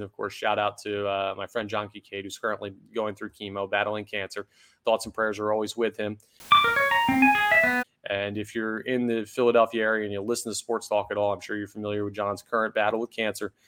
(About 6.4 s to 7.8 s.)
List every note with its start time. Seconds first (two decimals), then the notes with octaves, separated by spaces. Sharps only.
6.52 D6
6.64 A#4
6.76 C#5
6.91 A#5
7.09 C4
7.22 G#5
7.35 G#4
7.52 E5
7.64 B3